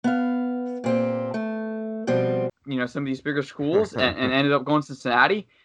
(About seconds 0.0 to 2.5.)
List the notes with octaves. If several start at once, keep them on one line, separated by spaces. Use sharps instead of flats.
B3 F5
A#2 C4 G4
A3
B2 F3 G3 C4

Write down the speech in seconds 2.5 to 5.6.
you know some of these bigger schools, and, and, ended up going to Cincinnati.